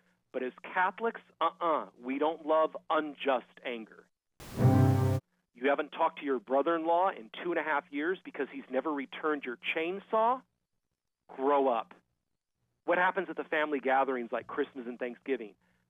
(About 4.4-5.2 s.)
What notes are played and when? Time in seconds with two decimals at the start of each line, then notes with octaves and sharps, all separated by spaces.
4.54 G2 C3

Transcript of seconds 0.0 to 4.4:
But as Catholics, uh uh-uh, uh, we don't love unjust anger.